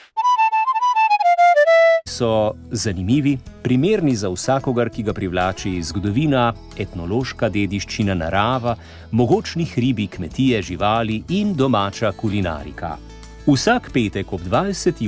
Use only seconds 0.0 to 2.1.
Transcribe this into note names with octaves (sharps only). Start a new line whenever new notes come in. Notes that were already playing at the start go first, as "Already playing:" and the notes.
A5
B5
A5
A5
C6
A5
B5
A5
G#5
G#5
F5
F5
D5
E5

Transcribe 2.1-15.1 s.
so zanimivi, primerni za vsakogar, ki ga privlači zgodovina, etnološka dediščina, narava, mogočni hribi, kmetije, živali in domača kulinarika. Vsak petek ob 20.